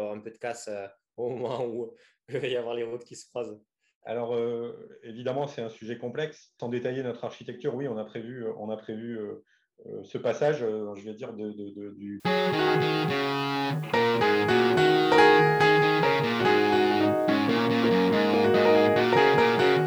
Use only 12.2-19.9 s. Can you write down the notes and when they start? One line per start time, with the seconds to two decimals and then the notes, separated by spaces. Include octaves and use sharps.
12.25 F#3 G#4
12.53 D#3
12.59 F#4
12.67 G#4
12.81 D#3
13.10 C#3
13.93 A#2 A#4
14.21 G#2 G#4
14.48 A#2 F#4
14.77 D#3 F#4
15.12 A#4
15.18 G#4
15.60 D#3 G#4
15.82 D#3
16.02 C#3 A#4
16.23 A#2
16.40 F#4
16.45 G#2 G#4
16.72 F#4
16.91 F#4
17.00 D#4
17.28 G#2 C#4
17.48 A#2 A#3
17.56 C#4
17.71 A#2
17.84 A#3
17.91 F#2
18.12 G#2 G#3
18.33 A#3
18.44 F#4
18.54 G#2 D#4
18.65 A#4
18.75 G#4
18.96 A#2 F#4
19.12 A#4
19.17 C#3 G#4
19.38 A#2 A#4
19.59 C#3 F#4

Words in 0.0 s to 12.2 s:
avoir un peu de casse euh, au moment où il va y avoir les routes qui se croisent? Alors, euh, évidemment, c'est un sujet complexe. Sans détailler notre architecture, oui, on a prévu, on a prévu ce passage, je vais dire, de, du,